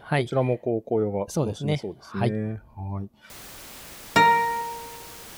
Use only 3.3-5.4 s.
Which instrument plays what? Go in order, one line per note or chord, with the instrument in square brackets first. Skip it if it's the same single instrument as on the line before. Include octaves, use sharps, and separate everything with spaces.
[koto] A#4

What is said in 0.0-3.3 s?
はいこち。らもこう紅葉がそうですねそうですね。はい。はい。わ